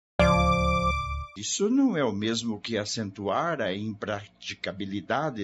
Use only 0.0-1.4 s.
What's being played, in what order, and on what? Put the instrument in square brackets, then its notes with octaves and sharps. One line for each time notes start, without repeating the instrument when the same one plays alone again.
[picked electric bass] D1 C#2 [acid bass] F3 [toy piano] D5 [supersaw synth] D6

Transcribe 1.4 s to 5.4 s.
isso não é o mesmo que acentuar a impraticabilidade